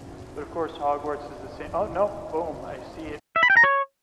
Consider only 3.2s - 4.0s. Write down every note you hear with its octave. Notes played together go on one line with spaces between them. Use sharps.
E5
B5
G5
A#5
C#5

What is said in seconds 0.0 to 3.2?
But of course, Hogwarts is the same. Oh, no, boom, I see it.